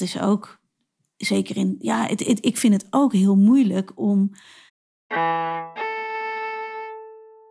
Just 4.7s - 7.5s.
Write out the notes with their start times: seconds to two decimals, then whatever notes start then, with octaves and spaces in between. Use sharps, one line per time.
5.10 E3
5.76 A4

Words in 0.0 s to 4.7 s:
is ook zeker in. Ja, het, het- ik vind het ook heel moeilijk om